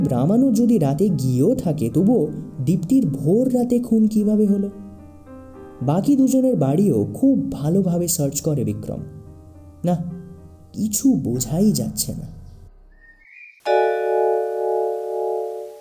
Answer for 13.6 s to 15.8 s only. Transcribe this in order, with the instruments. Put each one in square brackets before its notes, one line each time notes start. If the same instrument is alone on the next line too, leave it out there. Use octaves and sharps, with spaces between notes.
[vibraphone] F#4 A4 D5 D#5 F5 G#5